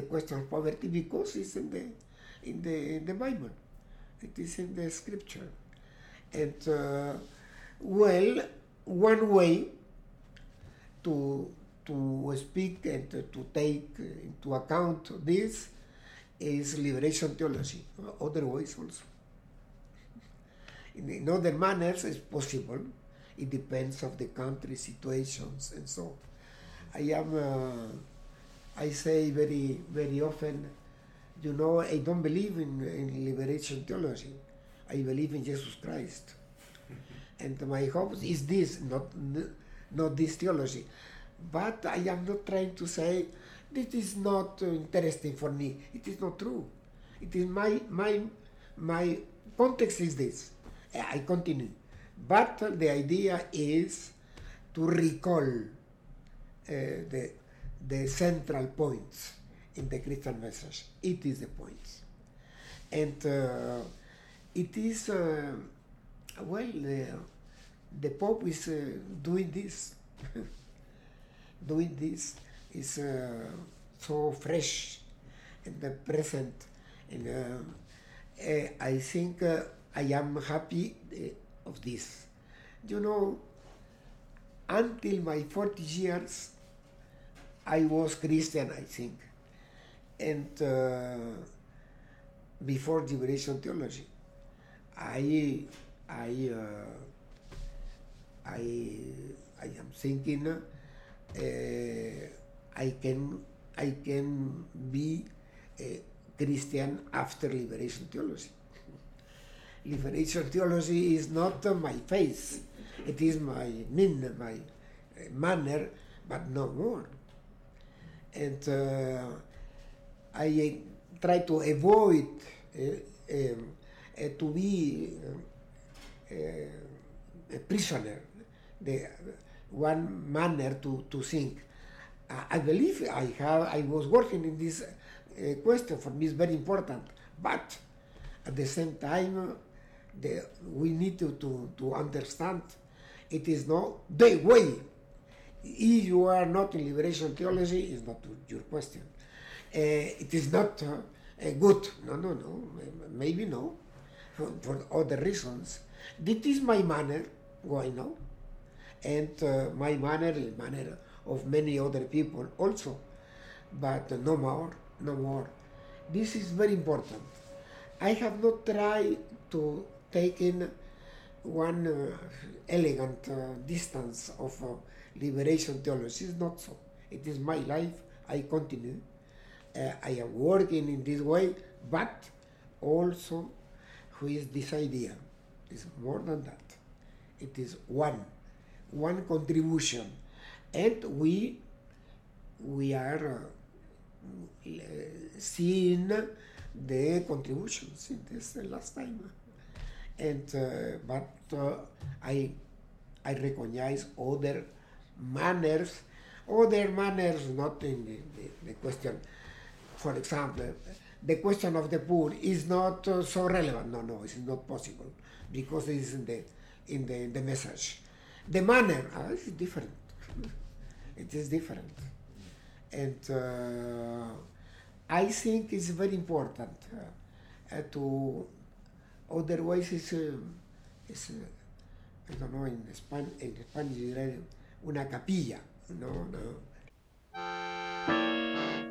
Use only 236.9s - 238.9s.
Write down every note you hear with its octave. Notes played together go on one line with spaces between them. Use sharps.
F3 A4 G5
A#3 E4 C#5 D5 A6
D3 E3 G3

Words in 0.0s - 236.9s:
question of poverty, because it's in the, in the, in the Bible. It is in the scripture. And, uh, well, one way to, to speak and to take into account this is liberation theology, otherwise also in, in other manners it's possible. It depends of the country situations and so. I am. Uh, I say very very often, you know, I don't believe in, in liberation theology. I believe in Jesus Christ, and my hope is this, not not this theology. But I am not trying to say this is not interesting for me. It is not true. It is my my my context is this. I continue. But the idea is to recall uh, the, the central points in the Christian message. It is the points. And uh, it is, uh, well, the Pope is uh, doing this. doing this is uh, so fresh and present. And uh, uh, I think uh, I am happy uh, of this. You know, until my 40 years, I was Christian, I think, and uh, before liberation theology, I, I, uh, I, I am thinking uh, I can, I can be a Christian after liberation theology. Liberation theology is not uh, my faith; it is my mean, my uh, manner, but no more. And uh, I try to avoid uh, uh, to be uh, a prisoner, the one manner to, to think. I believe I have I was working in this question for me is very important, but at the same time the, we need to, to, to understand it is not the way. If you are not in liberation theology, is not your question. Uh, it is not uh, good. No, no, no. Maybe no. For, for other reasons. This is my manner. Why no? And uh, my manner is manner of many other people also. But no more, no more. This is very important. I have not tried to take in one uh, elegant uh, distance of uh, liberation theology. It's not so. It is my life. I continue. Uh, I am working in this way, but also with this idea. It's more than that. It is one, one contribution, and we we are uh, seeing the contributions in this last time and but I I recognize other manners, other manners not in the, the, the, question. For example, the question of the poor is not uh, so relevant. No, no, it's not possible because it is in the in the, in the message. The manner uh, is different. it is different, and uh, I think it's very important uh, to Otherwise, it's, uh, it's uh, I don't know, in, Span in Spanish diré una capilla, no, no.